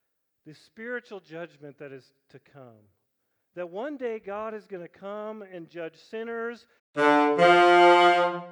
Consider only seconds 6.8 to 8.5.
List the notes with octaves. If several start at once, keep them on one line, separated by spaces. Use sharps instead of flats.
D3
F3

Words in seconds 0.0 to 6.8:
The spiritual judgment that is to come. That one day God is going to come and judge sinners,